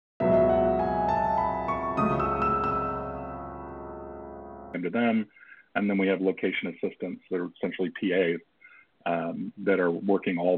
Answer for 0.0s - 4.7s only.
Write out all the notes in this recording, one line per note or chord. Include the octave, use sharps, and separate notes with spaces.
C#2 B2 F#3 B3 E5
F#5
G#5
A5
B5
C#6
C#2 C#3 F#3 A3 D#6
E6
E6
E6